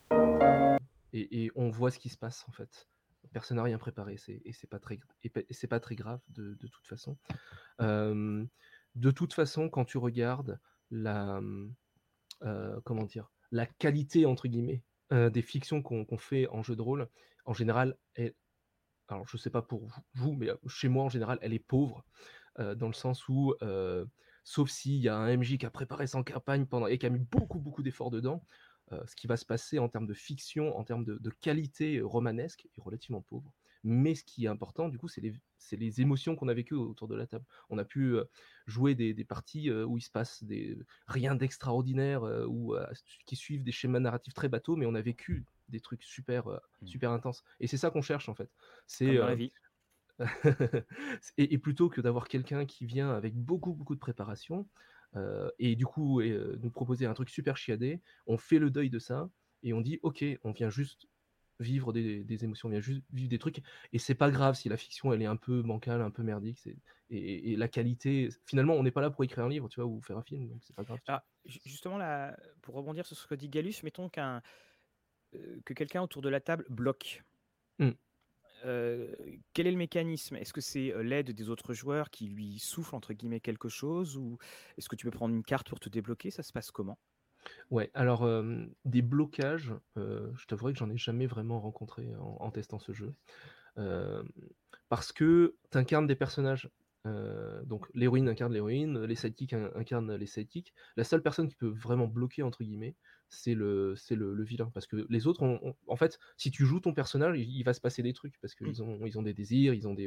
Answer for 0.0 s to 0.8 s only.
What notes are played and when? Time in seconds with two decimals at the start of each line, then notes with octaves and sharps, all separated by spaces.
0.11 D#2 A#4 D#5
0.41 C#3 C#5 F5